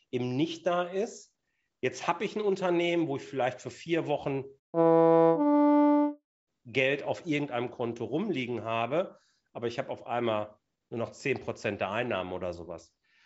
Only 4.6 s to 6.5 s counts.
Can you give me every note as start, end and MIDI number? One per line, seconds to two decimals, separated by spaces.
4.75 5.32 52
5.37 6.08 62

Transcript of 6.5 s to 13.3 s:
Geld auf irgendeinem Konto rumliegen habe, aber ich habe auf einmal nur noch 10 Prozent der Einnahmen oder sowas.